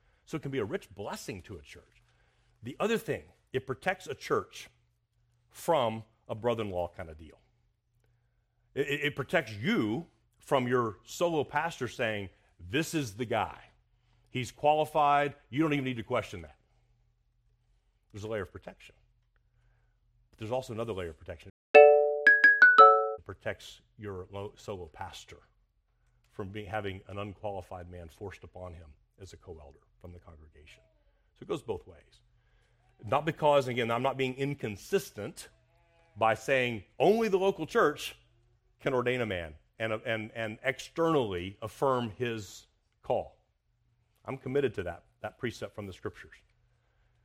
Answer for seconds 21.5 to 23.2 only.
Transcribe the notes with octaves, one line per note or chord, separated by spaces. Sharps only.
A4 D5 F#5 E7
G#6
G#6
F#6
A4 C#5 F#5 E6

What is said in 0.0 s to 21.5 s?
So it can be a rich blessing to a church. The other thing, it protects a church from a brother in law kind of deal. It, it protects you from your solo pastor saying, This is the guy. He's qualified. You don't even need to question that. There's a layer of protection. But there's also another layer of protection.